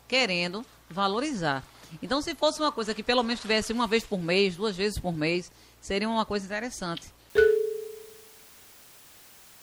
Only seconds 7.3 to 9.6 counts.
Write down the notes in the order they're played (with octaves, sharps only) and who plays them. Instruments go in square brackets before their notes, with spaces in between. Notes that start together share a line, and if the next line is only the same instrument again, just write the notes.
[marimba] G#4 A4 F#6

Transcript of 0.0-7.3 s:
querendo valorizar. Então, se fosse uma coisa que pelo menos tivesse uma vez por mês, duas vezes por mês, seria uma coisa interessante